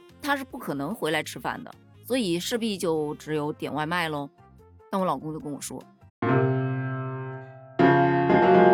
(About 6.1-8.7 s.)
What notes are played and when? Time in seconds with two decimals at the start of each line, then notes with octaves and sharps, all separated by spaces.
6.22 A#2
6.29 C3
7.79 C#3 F3
8.30 F3 G#3
8.42 F#3 A#3
8.54 F3 G#3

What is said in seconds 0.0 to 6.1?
他是不可能回来吃饭的。所以势必就只有点外卖喽。但我老公就跟我说，